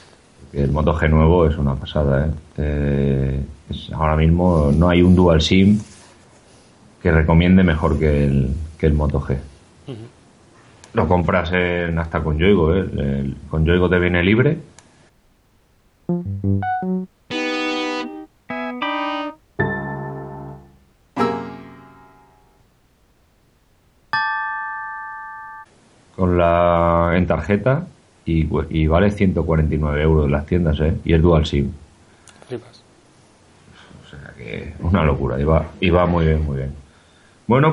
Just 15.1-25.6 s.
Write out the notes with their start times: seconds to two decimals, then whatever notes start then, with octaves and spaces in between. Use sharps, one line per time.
16.09 F3
16.26 G2
16.44 G2
16.63 F#5
16.82 F#3
17.31 B3 D#4 G4
18.50 B3 E5 G#5
18.82 D4 D#4 G5 B5 D6
19.59 C#2 G3 A4 A6
21.16 F#2 C3 A#3 G#4 A#4 E6
24.13 A5 D6 G6 A6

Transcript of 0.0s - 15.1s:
El Moto G nuevo es una pasada, ¿eh? eh ahora mismo no hay un dual SIM que recomiende mejor que el, que el Moto G. Lo compras en, hasta con Yoigo, ¿eh? con Yoigo te viene libre